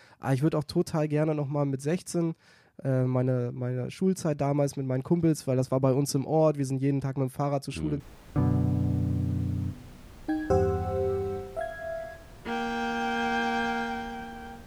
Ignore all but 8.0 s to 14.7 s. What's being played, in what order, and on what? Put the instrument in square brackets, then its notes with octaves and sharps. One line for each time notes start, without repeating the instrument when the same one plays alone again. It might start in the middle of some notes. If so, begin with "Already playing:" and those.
[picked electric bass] F#2 B2 D3
[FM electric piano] D#4 G5 G#6
E2 G2 G4 C5 F#5 E6
E5 F5 G#6
[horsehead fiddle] A#3 G5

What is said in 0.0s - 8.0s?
Aber ich würde auch total gerne nochmal mit 16 äh, meine, meine Schulzeit damals mit meinen Kumpels, weil das war bei uns im Ort. Wir sind jeden Tag mit dem Fahrrad zur Schule Mhm.